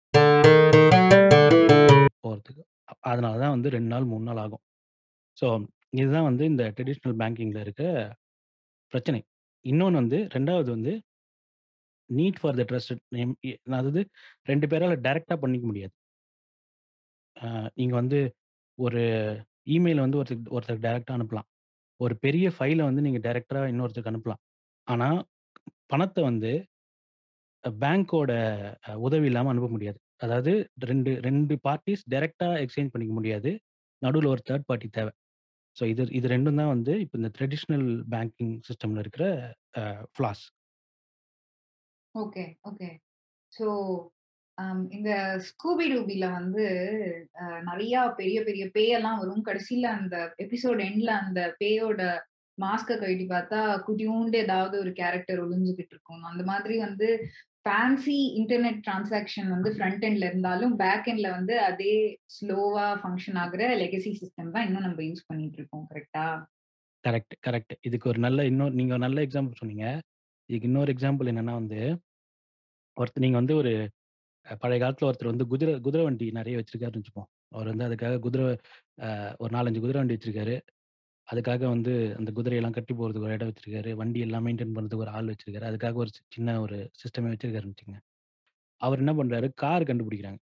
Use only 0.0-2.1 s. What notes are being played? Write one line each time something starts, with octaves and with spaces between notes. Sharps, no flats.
D3
D#3
D#3
F#3
G3
D3
E3
D3
C#3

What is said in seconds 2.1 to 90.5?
போகிறதுக்கு அதனால தான் வந்து ரெண்டு நாள் மூணு நாள் ஆகும். ஸோ இதுதான் வந்து இந்த ட்ரெடிஷ்னல் பேங்கிங்கில் இருக்க பிரச்சனை. இன்னொன்று வந்து ரெண்டாவது வந்து need for the trust name அதாவது ரெண்டு பேரால் டைரெக்டாக பண்ணிக்க முடியாது. நீங்கள் வந்து ஒரு இமெயில் வந்து ஒருத்தர் ஒருத்தருக்கு டைரெக்டாக அனுப்பலாம். ஒரு பெரிய ஃபைலை வந்து நீங்கள் டைரெக்டாக இன்னொருத்தருக்கு அனுப்பலாம். ஆனால் பணத்தை வந்து பேங்க்கோட பேங்கோட உதவி இல்லாமல் அனுப்ப முடியாது. அதாவது ரெண்டு ரெண்டு பார்ட்டிஸ் டைரெக்டாக எக்ஸ்சேஞ்ச் பண்ணிக்க முடியாது. நடுவில் ஒரு தேர்ட் பார்ட்டி தேவை ஸோ இது இது ரெண்டும் தான் வந்து இப்போ இந்த ட்ரெடிஷ்னல் பேங்கிங் சிஸ்டமில் இருக்கிற flaws. Okay, okay. So um இந்த ஸ்கூபி டூபில வந்து அ நெறையா பெரிய பெரிய பேயெல்லாம் வரும். கடைசில அந்த எபிசோட் எண்ட்ல அந்த பேயோட மாஸ்க்க கழட்டி பார்த்தா, குட்டியூண்டு ஏதாவது ஒரு கேரக்டர் ஒளிஞ்சுகிட்டு இருக்கும். அந்த மாதிரி வந்து ஃபேன்சி இன்டர்நெட் டிரான்சாக்ஷன் வந்து ஃப்ரண்ட் எண்ட்ல இருந்தாலும், பேக் எண்ட்ல வந்து அதே ஸ்லோவா ஃபங்ஷன் ஆகுற லெகசி சிஸ்டம் தான் இன்னும் நம்ம யூஸ் பண்ணிட்டு இருக்கோம். கரெக்ட்டா? Correct, correct. இதுக்கு ஒரு நல்ல இன்னொரு நீங்க ஒரு நல்ல எக்ஸாம்பிள் சொன்னீங்க. இதுக்கு இன்னொரு எக்ஸாம்பிள் என்னன்னா வந்து, ஒருத்தர் நீங்க வந்து ஒரு பழைய காலத்துல ஒருத்தர் வந்து குதிரை குதிரை வண்டி நிறைய வச்சிருக்காருன்னு வச்சுப்போம். அவர் வந்து அதுக்காக குதிரை ஒரு 4, 5 குதிரை வண்டி வச்சிருக்காரு. அதுக்காக வந்து அந்த குதிரையெல்லாம் கட்டி போறதுக்கு ஒரு இடம் வச்சிருக்காரு. வண்டி எல்லாம் மெயின்டைன் பண்றதுக்கு ஒரு ஆள் வச்சிருக்காரு. அதுக்காக ஒரு சி சின்ன ஒரு சிஸ்டமே வச்சிருக்காருன்னு வச்சுக்கங்க. அவர் என்ன பண்றாரு, கார் கண்டுபிடிக்கிறாங்க.